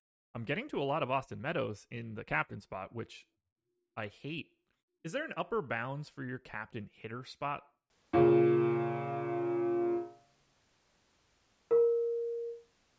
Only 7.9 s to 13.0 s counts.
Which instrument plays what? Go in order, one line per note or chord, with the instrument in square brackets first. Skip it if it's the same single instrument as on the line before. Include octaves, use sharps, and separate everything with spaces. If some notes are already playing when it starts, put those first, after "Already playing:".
[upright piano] A#2 C#3
[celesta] A#4